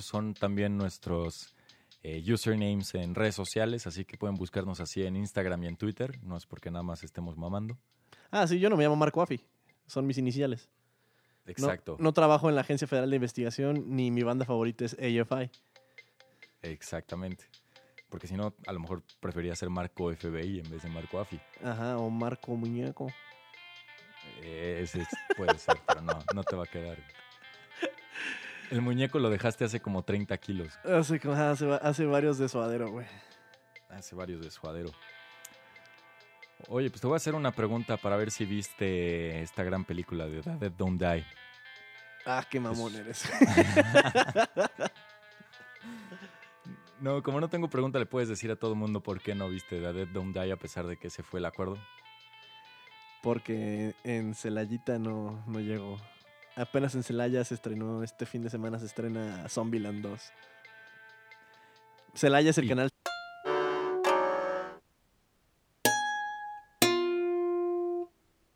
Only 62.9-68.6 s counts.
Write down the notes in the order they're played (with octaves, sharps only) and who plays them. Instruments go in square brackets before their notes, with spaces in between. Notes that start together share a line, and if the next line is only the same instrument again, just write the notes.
[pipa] F5
[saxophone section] D#2 D3 [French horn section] F#4
[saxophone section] E2 F#3 [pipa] G#3 D4 D#4 [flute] C#5
[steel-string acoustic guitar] G#5
F4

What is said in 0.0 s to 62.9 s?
son también nuestros eh, usernames en redes sociales, así que pueden buscarnos así en Instagram y en Twitter. No es porque nada más estemos mamando. Ah, sí, yo no me llamo Marco Affi. Son mis iniciales. No- Exacto. No, trabajo en la Agencia Federal de Investigación ni mi banda favorita es AFI. Exactamente. Porque si no, a lo mejor preferiría ser Marco FBI en vez de Marco AFI. Ajá, o Marco Muñeco. Eh, Ese es- puede ser, pero no, no te va a quedar. El muñeco lo dejaste hace como 30 kilos. Hace, hace, hace varios de suadero, güey. Hace varios de suadero. Oye, pues te voy a hacer una pregunta para ver si viste esta gran película de The Dead Don't Die. Ah, qué mamón Es- eres. No, como no tengo pregunta, le puedes decir a todo el mundo por qué no viste The Dead Don't Die a pesar de que ese fue el acuerdo. Porque en Celayita no, no llegó. Apenas en Celaya se estrenó, este fin de semana se estrena Zombieland 2. Celaya es el canal